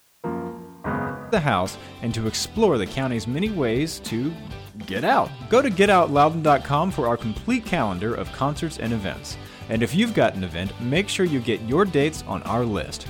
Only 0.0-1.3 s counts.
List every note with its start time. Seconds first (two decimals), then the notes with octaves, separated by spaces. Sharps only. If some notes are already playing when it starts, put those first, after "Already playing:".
0.24 F#2 F3 A#3
0.84 G#1 F#2 C#3 G#3 B3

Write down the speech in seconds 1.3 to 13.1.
the house and to explore the county's many ways to get out. Go to getoutloudoun.com for our complete calendar of concerts and events. And if you've got an event, make sure you get your dates on our list.